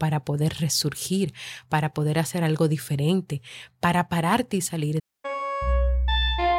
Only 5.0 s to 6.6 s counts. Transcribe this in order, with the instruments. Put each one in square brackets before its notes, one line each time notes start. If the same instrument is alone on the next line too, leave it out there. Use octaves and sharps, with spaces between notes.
[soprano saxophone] C#5
[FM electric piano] B1
[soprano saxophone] A5
F4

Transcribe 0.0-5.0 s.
para poder resurgir, para poder hacer algo diferente, para pararte y salir